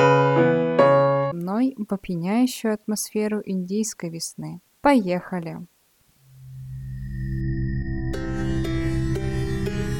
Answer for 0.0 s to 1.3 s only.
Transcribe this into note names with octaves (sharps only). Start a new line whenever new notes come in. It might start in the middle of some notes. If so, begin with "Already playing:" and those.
Already playing: C#3 B4
E3 B3
C#3 C#5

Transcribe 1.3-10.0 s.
мной в опьяняющую атмосферу индийской весны. Поехали!